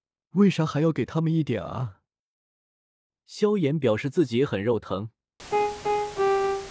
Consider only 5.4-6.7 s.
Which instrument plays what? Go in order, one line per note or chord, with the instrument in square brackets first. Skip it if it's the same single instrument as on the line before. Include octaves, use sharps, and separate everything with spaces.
[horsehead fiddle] G#4
G#4
G4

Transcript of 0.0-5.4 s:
为啥还要给他们一点啊？萧炎表示自己也很肉疼，